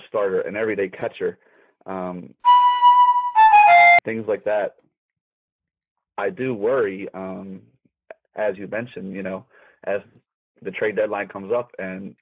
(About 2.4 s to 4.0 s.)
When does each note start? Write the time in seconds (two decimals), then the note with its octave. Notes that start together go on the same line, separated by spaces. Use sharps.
2.45 B5
3.36 A5
3.51 G#5
3.67 F5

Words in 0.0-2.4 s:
starter, an everyday catcher, um,